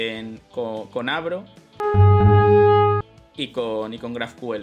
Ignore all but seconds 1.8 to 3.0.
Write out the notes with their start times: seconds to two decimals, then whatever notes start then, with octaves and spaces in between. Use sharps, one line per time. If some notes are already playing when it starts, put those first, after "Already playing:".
Already playing: G#4
1.94 G2
2.20 G2
2.25 G#2 G#4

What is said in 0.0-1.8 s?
con, con Abro